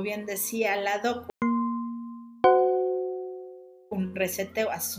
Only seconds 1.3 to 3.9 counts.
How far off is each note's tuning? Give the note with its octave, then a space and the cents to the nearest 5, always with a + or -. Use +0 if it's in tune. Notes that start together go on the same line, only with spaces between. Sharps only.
A#3 +10 C6 -10
F#4 +0 C5 -25 F#5 +0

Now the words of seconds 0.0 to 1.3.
bien decía la doc,